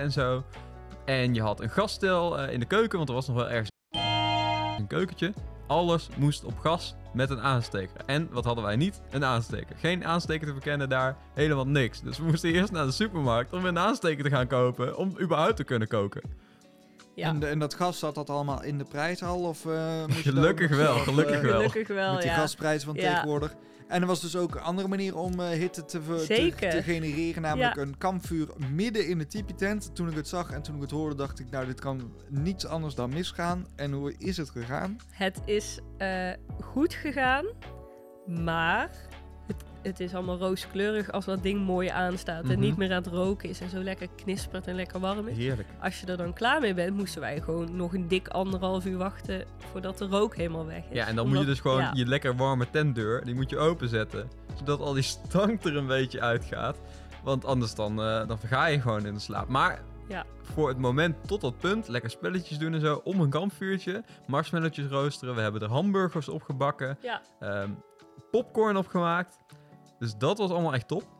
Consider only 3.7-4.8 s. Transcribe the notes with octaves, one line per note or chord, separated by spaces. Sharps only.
A1 D#4 F5 G#5 G7